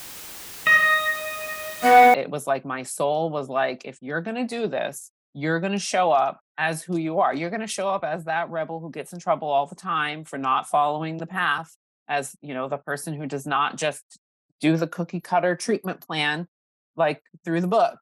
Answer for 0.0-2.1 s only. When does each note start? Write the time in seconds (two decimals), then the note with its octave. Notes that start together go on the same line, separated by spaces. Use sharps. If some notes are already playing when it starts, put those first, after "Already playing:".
0.67 D#5
1.83 B3 F#5